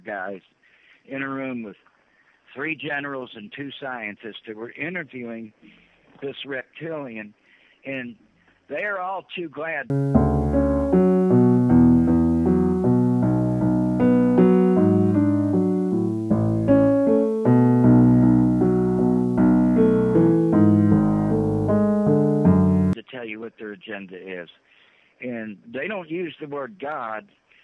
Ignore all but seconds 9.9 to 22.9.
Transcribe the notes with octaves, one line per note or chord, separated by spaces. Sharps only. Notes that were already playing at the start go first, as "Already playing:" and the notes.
Already playing: C#3
D2
C#4
F#3
B2
E2
E2
F#3
B2
B1
B1
B3
F#3
G#2
D4
F#3
A2
A1
C#4
A3
B2
B1
B1
F#3
B2
B1
A3
E3
G#2
G#1
A3
G#3
D3
F#2